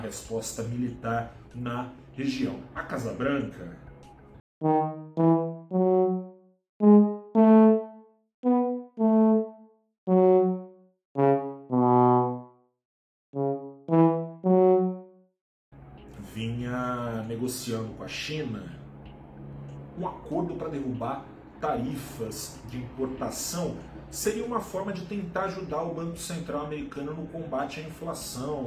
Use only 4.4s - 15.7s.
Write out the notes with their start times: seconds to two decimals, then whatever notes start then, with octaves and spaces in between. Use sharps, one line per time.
4.63 D#3
5.17 E3
5.72 F#3
6.81 G#3
7.35 A3
8.44 B3
8.99 A3
10.08 F#3
11.17 C#3
11.72 B2
13.35 C#3
13.90 E3
14.45 F#3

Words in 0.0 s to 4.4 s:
resposta militar na região. A Casa Branca